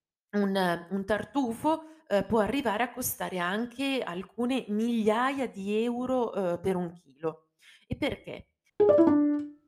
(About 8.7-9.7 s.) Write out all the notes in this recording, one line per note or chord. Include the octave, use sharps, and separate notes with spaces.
G#4
D5
E4
D4